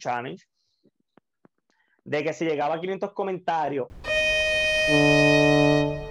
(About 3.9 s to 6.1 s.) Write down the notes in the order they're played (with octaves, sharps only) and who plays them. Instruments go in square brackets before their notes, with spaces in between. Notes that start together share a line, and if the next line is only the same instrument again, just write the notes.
[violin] D#5
[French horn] D3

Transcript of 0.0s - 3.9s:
challenge de que si llegaba a 500 comentarios,